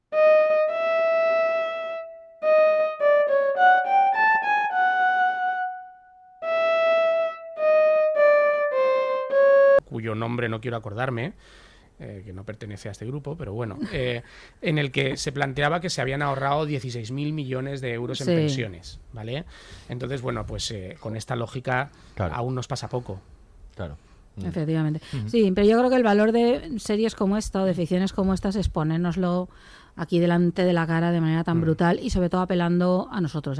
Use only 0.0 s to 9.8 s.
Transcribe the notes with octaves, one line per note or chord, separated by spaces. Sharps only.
D#5
E5
D#5
D5
C#5
F#5
G5
A5
G#5
F#5
E5
D#5
D5
C5
C#5